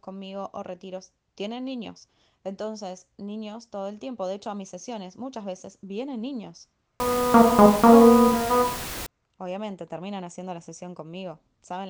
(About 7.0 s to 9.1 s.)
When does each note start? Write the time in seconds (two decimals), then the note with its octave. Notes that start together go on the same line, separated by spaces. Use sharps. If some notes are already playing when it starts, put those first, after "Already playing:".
Already playing: B3
7.34 A#3
7.59 G#3
7.83 A#3 B3
7.91 C#4
7.99 B3
8.33 A#3
8.49 B3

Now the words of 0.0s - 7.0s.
conmigo o retiros tienen niños. Entonces, niños todo el tiempo. De hecho, a mis sesiones muchas veces vienen niños.